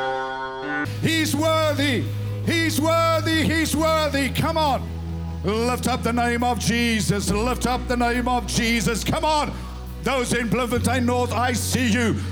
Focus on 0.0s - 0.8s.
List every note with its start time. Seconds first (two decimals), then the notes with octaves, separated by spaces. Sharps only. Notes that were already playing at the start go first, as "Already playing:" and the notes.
Already playing: C3
0.62 D3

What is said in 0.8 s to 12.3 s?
He's worthy. He's worthy. He's worthy. Come on. Lift up the name of Jesus. Lift up the name of Jesus. Come on. Those in Bloemfontein North, I see you